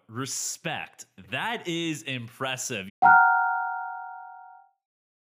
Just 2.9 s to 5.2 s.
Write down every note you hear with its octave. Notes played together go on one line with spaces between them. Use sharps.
F#5 G5 A#5 F6 F#6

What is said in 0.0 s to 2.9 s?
respect. That is impressive.